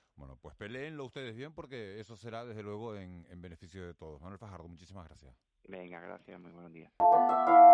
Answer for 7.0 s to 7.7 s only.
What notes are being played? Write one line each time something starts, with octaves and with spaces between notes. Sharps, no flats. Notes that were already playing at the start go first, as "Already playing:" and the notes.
Already playing: A3 F4
B3 D5
E5
E4 F5